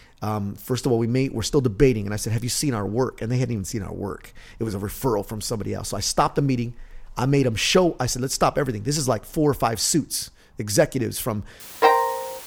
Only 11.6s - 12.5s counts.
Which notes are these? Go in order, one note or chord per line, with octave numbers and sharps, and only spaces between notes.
A#4 C5 G5 A#5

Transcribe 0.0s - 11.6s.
Um, first of all, we made we're still debating, and I said, "Have you seen our work?" And they hadn't even seen our work. It was a referral from somebody else. So I stopped the meeting. I made them show. I said, "Let's stop everything." This is like four or five suits, executives from